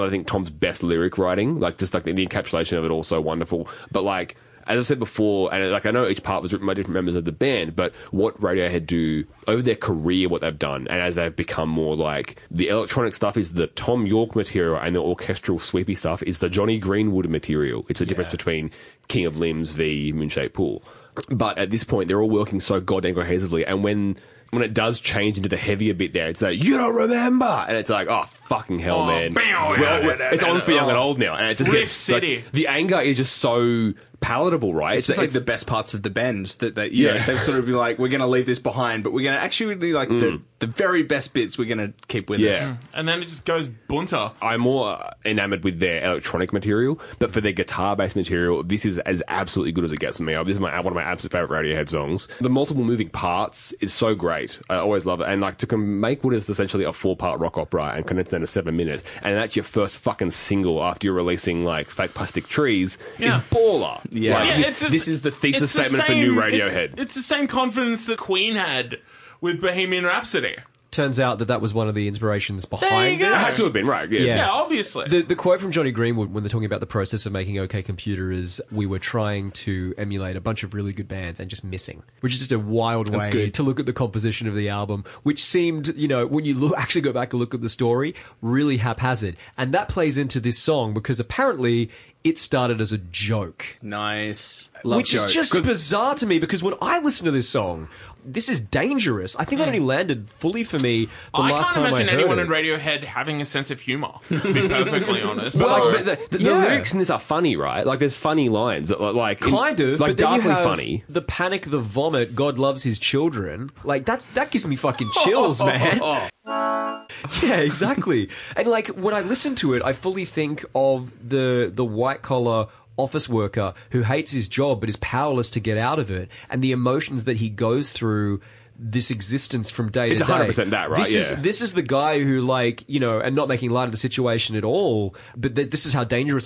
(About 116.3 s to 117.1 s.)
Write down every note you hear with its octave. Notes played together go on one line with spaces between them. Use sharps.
A3 C#4 E4 F6
F#6
F#6
F6